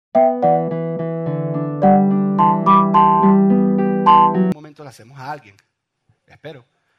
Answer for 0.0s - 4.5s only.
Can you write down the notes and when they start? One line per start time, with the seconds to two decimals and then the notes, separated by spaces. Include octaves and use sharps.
0.15 B3 E5 G5
0.42 E3 D5 F#5
0.71 E3
0.99 E3
1.26 D3
1.54 D4
1.82 G3 D5 F#5
2.11 D4
2.38 E3 A5 C6
2.66 G3 B5 D6
2.94 G4 A5 C6
3.23 G3
3.50 B3
3.78 G4
4.06 E4 A5 C6
4.34 F#3